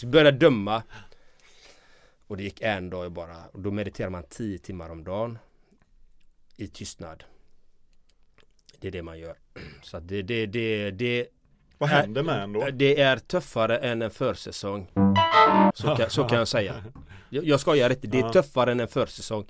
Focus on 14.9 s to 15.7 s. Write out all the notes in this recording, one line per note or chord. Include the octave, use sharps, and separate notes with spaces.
G2
E5 B5
A4 D#5 E5 C6
G3 D4 D#4 F4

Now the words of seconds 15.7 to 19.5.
Så kan, så kan jag säga. Jag, jag skojar inte. Det är tuffare än en försäsong.